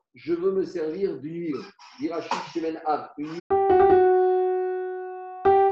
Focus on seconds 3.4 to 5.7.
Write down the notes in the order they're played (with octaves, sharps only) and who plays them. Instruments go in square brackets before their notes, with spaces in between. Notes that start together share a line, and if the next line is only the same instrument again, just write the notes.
[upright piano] G4
F#4
G4
F#4
G4